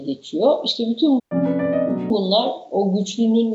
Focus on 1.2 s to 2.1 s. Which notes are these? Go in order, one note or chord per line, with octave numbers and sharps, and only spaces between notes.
C3 F3 A3 C#4 D5
B4
D5
D#5
B2 F#3 A3 D4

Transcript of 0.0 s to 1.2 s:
geçiyor. İşte bütün